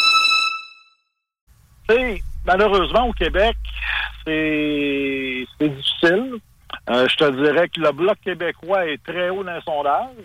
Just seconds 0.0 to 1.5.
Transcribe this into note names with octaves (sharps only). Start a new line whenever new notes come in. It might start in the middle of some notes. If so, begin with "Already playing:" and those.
Already playing: E6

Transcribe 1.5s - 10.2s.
tu sais, malheureusement, au Québec, c'est difficile. Euh, je te dirais que le Bloc québécois est très haut dans le sondage.